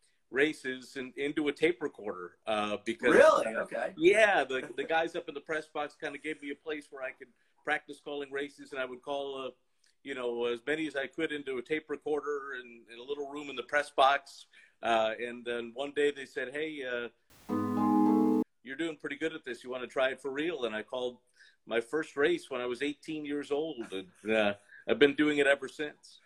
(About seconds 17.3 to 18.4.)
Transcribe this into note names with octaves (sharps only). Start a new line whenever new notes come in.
G#2 B3
G#3
G#2
A3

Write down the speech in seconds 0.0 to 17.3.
races in, into a tape recorder uh, because really okay yeah the the guys up in the press box kind of gave me a place where I could practice calling races and I would call uh, you know, as many as I could into a tape recorder and in a little room in the press box. Uh, and then one day they said, "Hey, uh,